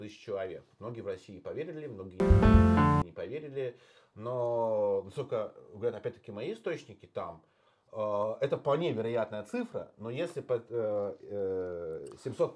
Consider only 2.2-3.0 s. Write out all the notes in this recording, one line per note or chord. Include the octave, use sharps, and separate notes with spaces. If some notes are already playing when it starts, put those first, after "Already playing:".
Already playing: F3 G3 A3
G2
G2 A3
F2
D3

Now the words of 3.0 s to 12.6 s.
не поверили, но, насколько говорят опять-таки мои источники там, это вполне вероятная цифра, но если под, э, э, 700